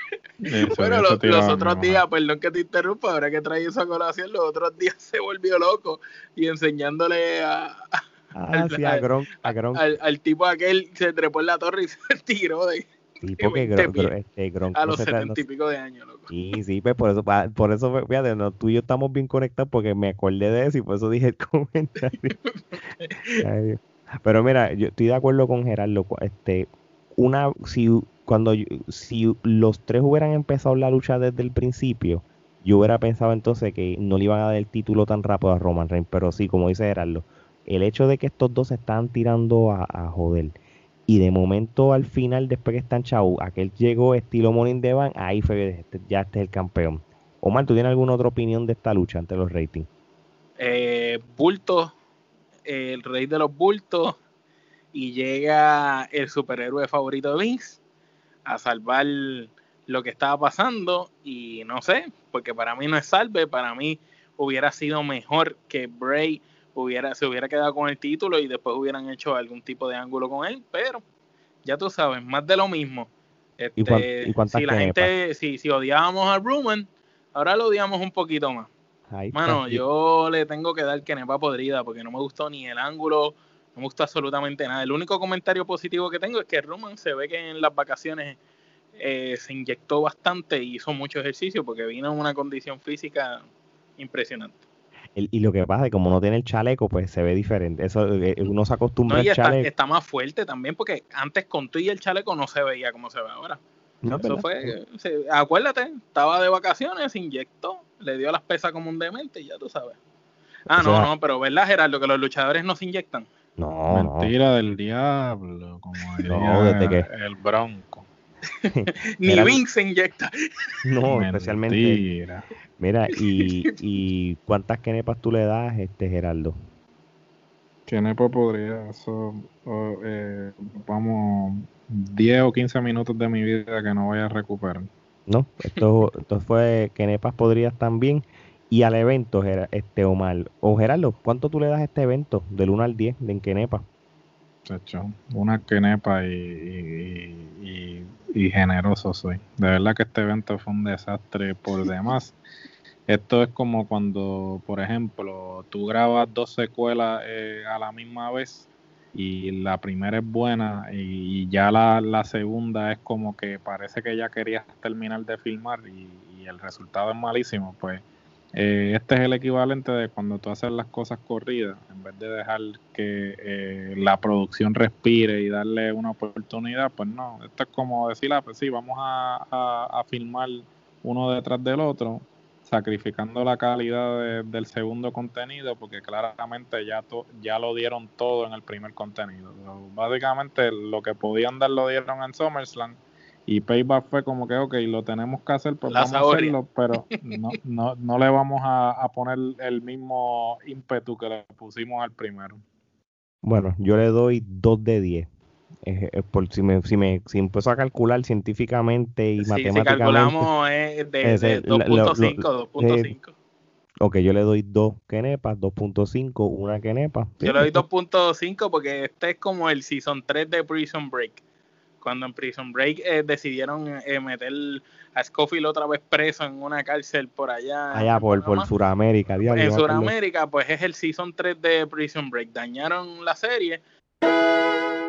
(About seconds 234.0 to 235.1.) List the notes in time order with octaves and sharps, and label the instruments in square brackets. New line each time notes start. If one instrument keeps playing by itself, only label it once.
[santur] E4 G5 [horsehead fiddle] G#4 B4